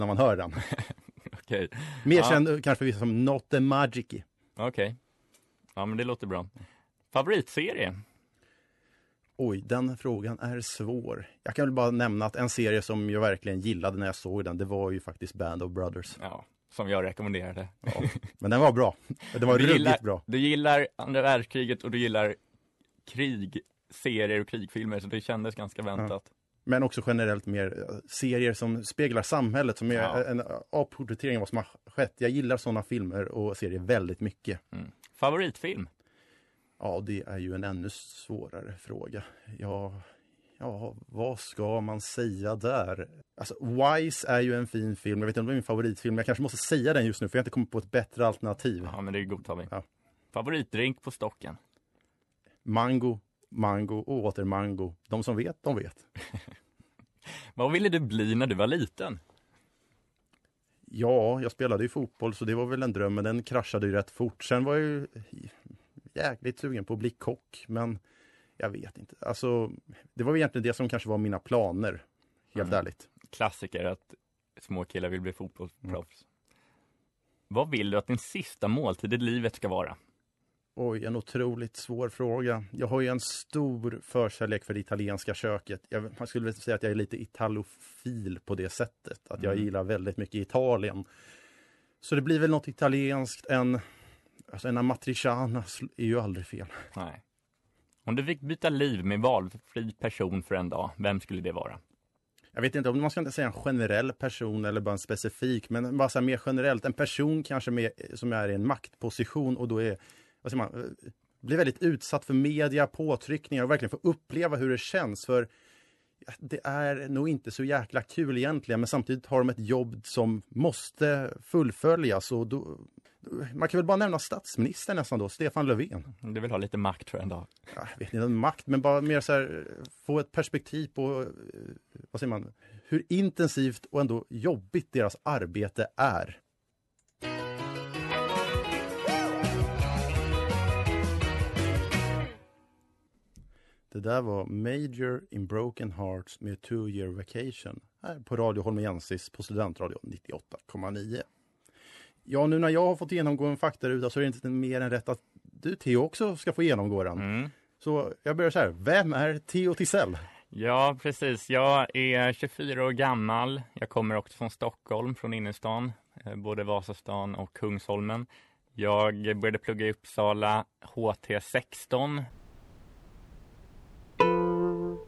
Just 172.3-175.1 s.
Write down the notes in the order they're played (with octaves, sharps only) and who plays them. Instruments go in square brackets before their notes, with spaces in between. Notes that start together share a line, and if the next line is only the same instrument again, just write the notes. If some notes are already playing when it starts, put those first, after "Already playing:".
[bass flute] F3 [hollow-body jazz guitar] A4 B4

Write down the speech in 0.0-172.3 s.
när man hör den. okay. Mer ja. känd kanske som Not the Magici. Okej. Okay. Ja, men det låter bra. Favoritserie? Oj, den frågan är svår. Jag kan väl bara nämna att en serie som jag verkligen gillade när jag såg den, det var ju faktiskt Band of Brothers. Ja, som jag rekommenderade. Ja, men den var bra. Den var du ruggigt gillar, bra. Du gillar andra världskriget och du gillar krigserier och krigfilmer, så det kändes ganska väntat. Ja. Men också generellt mer eh, serier som speglar samhället, som är ja. en avporträttering av vad som har skett. Jag gillar sådana filmer och serier väldigt mycket. Mm. Favoritfilm? Ja, det är ju en ännu svårare fråga. Ja, ja, vad ska man säga där? Alltså, Wise är ju en fin film. Jag vet inte om det är min favoritfilm, men jag kanske måste säga den just nu, för jag har inte kommit på ett bättre alternativ. Ja, men det godtar vi. Ja. Favoritdrink på stocken? Mango, mango och åter mango. De som vet, de vet. vad ville du bli när du var liten? Ja, jag spelade ju fotboll så det var väl en dröm, men den kraschade ju rätt fort. Sen var jag ju jäkligt sugen på att bli kock, men jag vet inte. Alltså, det var egentligen det som kanske var mina planer, helt mm. ärligt. Klassiker att små killar vill bli fotbollsproffs. Mm. Vad vill du att din sista måltid i livet ska vara? Oj, en otroligt svår fråga. Jag har ju en stor förkärlek för det italienska köket. Jag, man skulle säga att jag är lite italofil på det sättet. Att jag mm. gillar väldigt mycket Italien. Så det blir väl något italienskt, en Alltså en amatriciana är ju aldrig fel. Nej. Om du fick byta liv med valfri person för en dag, vem skulle det vara? Jag vet inte, om man ska inte säga en generell person eller bara en specifik, men bara så mer generellt. En person kanske med, som är i en maktposition och då är, vad säger man, blir väldigt utsatt för media, påtryckningar och verkligen får uppleva hur det känns. För det är nog inte så jäkla kul egentligen, men samtidigt har de ett jobb som måste fullföljas och då, man kan väl bara nämna statsministern nästan då, Stefan Löfven. Du vill ha lite makt för en dag? Jag vet inte makt, men bara mer så här, få ett perspektiv på, eh, vad säger man, hur intensivt och ändå jobbigt deras arbete är. Det där var Major in Broken Hearts med Two Year Vacation här på Radio Holmiensis på Studentradion 98,9. Ja, nu när jag har fått genomgå en faktaruta så är det inte mer än rätt att du Theo också ska få genomgå den. Mm. Så jag börjar så här, vem är Theo Tisell? Ja, precis. Jag är 24 år gammal. Jag kommer också från Stockholm, från innerstan, eh, både Vasastan och Kungsholmen. Jag började plugga i Uppsala HT16,